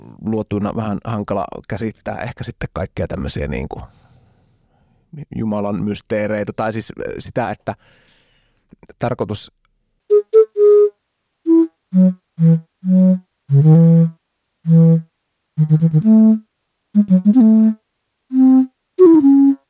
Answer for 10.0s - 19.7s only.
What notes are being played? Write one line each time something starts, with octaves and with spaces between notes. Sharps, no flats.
G#4
A4
G#4
E4
F#3
E3
F#3
C#3
D#3
E3
E3
D#3
D#3
E3
D#3
A3
G#3
F#3
G#3
C4
A3
C4
F#4
E4
D#4
C#4